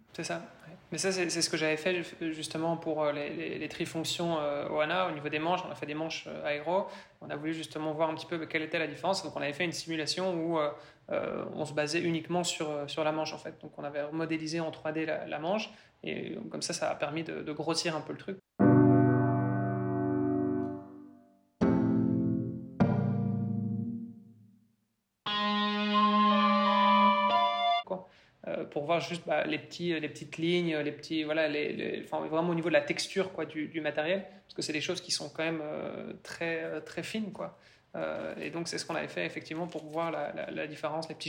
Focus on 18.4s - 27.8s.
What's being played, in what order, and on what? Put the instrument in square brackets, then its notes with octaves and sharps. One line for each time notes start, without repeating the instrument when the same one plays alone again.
[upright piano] G2 B2 D3 D4
[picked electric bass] A#1 F2 A2 C3
A2 C#3 G3 A#3
[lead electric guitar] G#3
[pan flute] C6
[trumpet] D5
[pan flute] B5
[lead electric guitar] F5